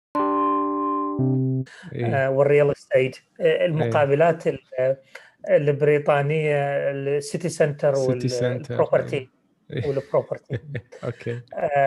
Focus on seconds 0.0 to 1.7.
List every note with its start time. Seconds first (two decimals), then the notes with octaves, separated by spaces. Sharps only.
0.15 D4 G4 C6
1.19 C3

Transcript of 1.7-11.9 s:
إيه. وال real estate المقابلات إيه. البريطانية ال city center وال property وال property okay.